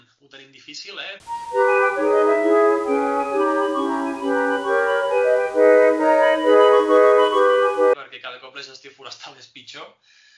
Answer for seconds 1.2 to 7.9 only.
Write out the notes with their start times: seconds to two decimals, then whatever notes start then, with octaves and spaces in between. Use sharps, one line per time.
1.30 A#5
1.51 G4 B4 A#5
1.67 G#5
1.81 G5
1.96 D#4 G#4 B4 C#5
2.11 D#5
2.26 E5
2.41 E4 G#4 C#5
2.86 C#4 G#4 B4 G5
3.00 G5
3.15 G#5
3.30 D#4 G4 C#5 G#5
3.40 B5
3.45 A#5
3.60 B5
3.75 C#4 E4 G4 C#6
3.89 A#5
4.05 G#5
4.20 C#4 G4 B4 B5
4.34 A#5
4.50 B5
4.64 G4 A#4 C#5 C#6
4.86 B5
5.09 G4 B4 G#5
5.24 D#5
5.38 G5
5.53 D#4 G#4 B4
5.98 D#4 A#4 C#5 A#5
6.21 B5
6.43 D#4 G#4 B4 B5
6.58 B5
6.73 C#6
6.87 D#4 G#4 B4 C#6
7.02 C#6
7.17 B5
7.31 G4 B4 C#6
7.42 C#6
7.47 B5
7.62 G#5
7.76 D#4 G4 B4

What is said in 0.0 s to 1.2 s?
ho tenim difícil, eh?